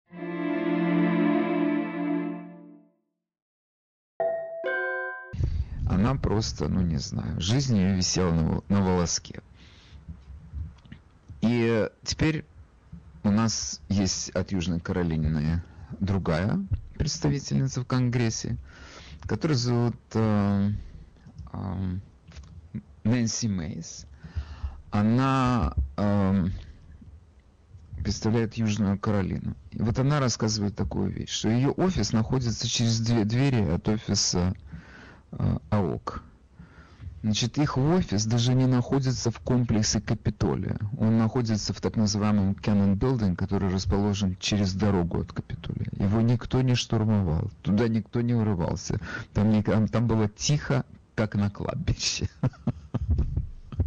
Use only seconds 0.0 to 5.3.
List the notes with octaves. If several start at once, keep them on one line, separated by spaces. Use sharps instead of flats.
F3 A3 D4 E4 F4
E5
F#4 C5 G6